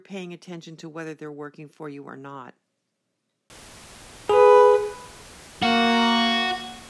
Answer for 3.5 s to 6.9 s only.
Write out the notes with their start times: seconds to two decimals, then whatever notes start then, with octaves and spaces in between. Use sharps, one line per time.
4.29 G#4 B4
5.62 A#3 F#4